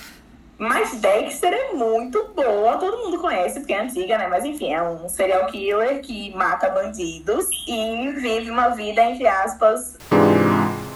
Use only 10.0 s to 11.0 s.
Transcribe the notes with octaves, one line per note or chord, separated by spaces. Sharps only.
G#2 C3 E3 G#3 D4 F4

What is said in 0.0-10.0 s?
Mas Dexter é muito boa, todo mundo conhece, porque é antiga, né? Mas enfim, é um serial killer que mata bandidos e vive uma vida, entre aspas,